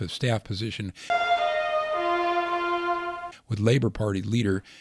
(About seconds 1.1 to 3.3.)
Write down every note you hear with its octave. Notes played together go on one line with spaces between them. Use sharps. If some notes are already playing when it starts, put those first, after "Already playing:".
Already playing: F5
D#5
F4
F4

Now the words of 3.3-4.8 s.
with Labor Party leader